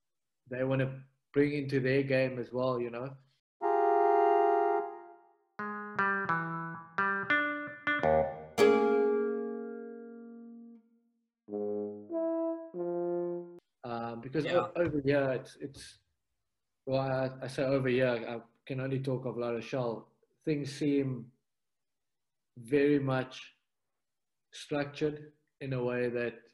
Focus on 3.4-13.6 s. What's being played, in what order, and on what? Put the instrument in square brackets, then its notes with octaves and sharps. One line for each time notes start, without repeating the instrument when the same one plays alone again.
[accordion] F4 G4 G#4 F5 A#5
[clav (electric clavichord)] G#3
G3
E3
G3
D4
D4
D#2
[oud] A#3 C#4 G#4
[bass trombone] G#2
E4
F3